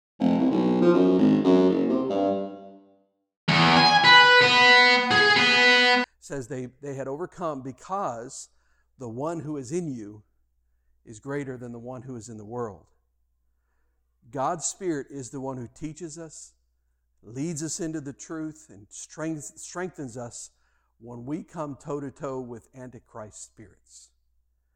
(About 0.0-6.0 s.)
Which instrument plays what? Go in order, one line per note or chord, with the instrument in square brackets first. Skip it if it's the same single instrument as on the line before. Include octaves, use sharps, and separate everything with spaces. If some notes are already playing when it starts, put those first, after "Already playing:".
[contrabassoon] F1
C2
B1
F3
F#2
G#1
F#2
F#1
C3
G2
[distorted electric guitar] E2
G#5
B4
B3
G#4
B3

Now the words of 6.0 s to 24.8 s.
says they, they had overcome because the one who is in you is greater than the one who is in the world. God's Spirit is the one who teaches us, leads us into the truth, and strengthens us when we come toe to toe with Antichrist spirits.